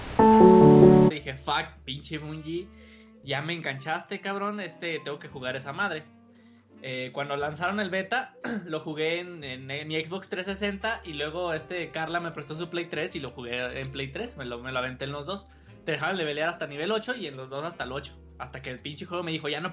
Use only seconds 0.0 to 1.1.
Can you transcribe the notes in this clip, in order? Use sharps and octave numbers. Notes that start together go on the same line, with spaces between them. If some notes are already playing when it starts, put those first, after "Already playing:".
A3 A5
F#3
D3
F#3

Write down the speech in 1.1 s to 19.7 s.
y dije fuck pinche Bungie ya me enganchaste cabrón este tengo que jugar esa madre Eh, cuando lanzaron el beta lo jugué en, en- en mi Xbox 360 y luego este Carla me prestó su Play 3 y lo jugué en Play 3 me lo, me lo aventé en los dos te dejaban levelear hasta nivel 8 y en los dos hasta el 8 hasta que el pinche juego me dijo ya no